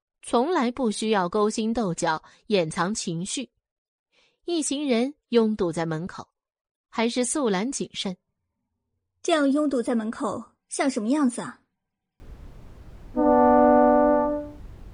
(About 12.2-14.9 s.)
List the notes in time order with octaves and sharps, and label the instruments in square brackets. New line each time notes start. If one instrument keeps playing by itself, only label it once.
[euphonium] B3 [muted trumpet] D4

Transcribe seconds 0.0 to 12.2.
从来不需要勾心斗角、掩藏情绪。一行人拥堵在门口。还是素兰谨慎，这样拥堵在门口像什么样子啊？